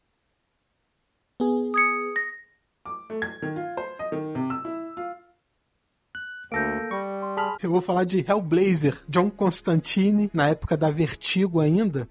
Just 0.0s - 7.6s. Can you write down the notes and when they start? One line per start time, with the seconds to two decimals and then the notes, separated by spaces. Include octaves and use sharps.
1.40 B3 G#4
1.74 D#6 G#6 C#7
2.16 A#6
2.85 D6
3.10 A3
3.22 G#6
3.42 D#3
3.56 F4
3.77 C5
3.99 D#5
4.12 D#3
4.35 C3
4.50 E6
4.65 E4
4.97 F4
6.15 F#6
6.52 D2 A#3 A4 G6 A#6 D7
6.91 G3 C#6
7.22 C6
7.37 G#4 A5 B5 C6 F6